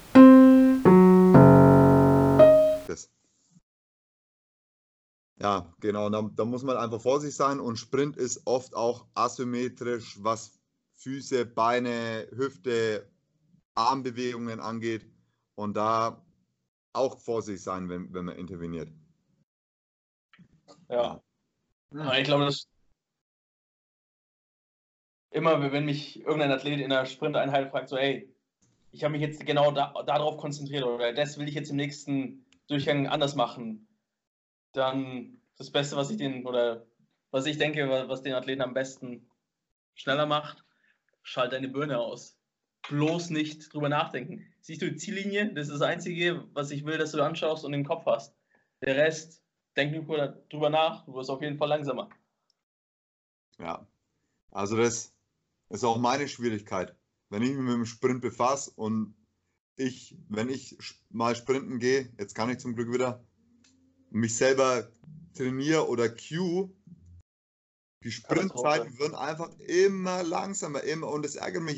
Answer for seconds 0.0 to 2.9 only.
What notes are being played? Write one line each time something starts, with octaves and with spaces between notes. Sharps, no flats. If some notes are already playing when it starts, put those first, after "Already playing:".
C4
F#3
F#1
D#5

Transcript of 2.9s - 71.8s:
ist. Ja, genau. Da, da, muss man einfach vorsichtig sein und Sprint ist oft auch asymmetrisch, was Füße, Beine, Hüfte, Armbewegungen angeht. Und da auch vorsichtig sein, wenn, wenn man interveniert. Ja. ja. Ich glaube, dass immer, wenn mich irgendein Athlet in der Sprinteinheit fragt, so, hey, ich habe mich jetzt genau da, darauf konzentriert oder das will ich jetzt im nächsten Durchgang anders machen, dann das Beste, was ich den oder was ich denke, was den Athleten am besten schneller macht, schalt deine Birne aus. Bloß nicht drüber nachdenken. Siehst du die Ziellinie? Das ist das Einzige, was ich will, dass du anschaust und im Kopf hast. Der Rest, denk nur drüber nach, du wirst auf jeden Fall langsamer. Ja, also das ist auch meine Schwierigkeit. Wenn ich mich mit dem Sprint befasse und ich, wenn ich mal sprinten gehe, jetzt kann ich zum Glück wieder, mich selber trainiere oder cue, die Sprintzeiten werden einfach immer langsamer, immer, und das ärgert mich.